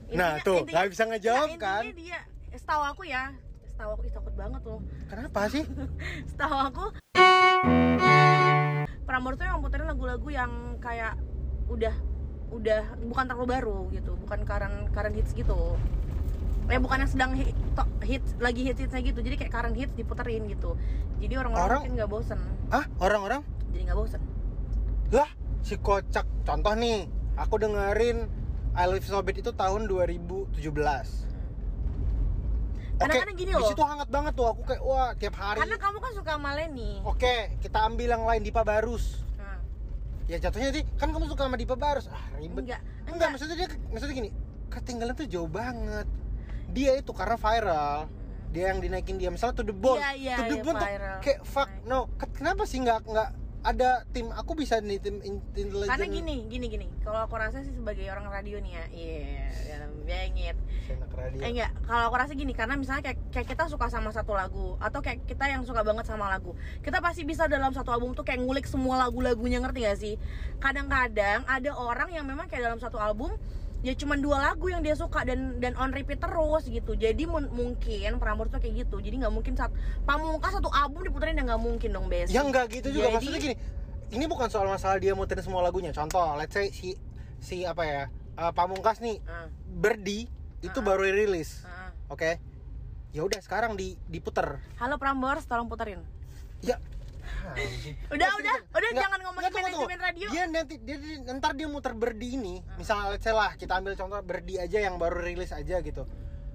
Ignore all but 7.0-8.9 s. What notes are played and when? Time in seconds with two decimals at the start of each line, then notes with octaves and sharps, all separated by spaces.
7.15 F#4
7.63 E2
8.01 D3 F#4
8.42 D3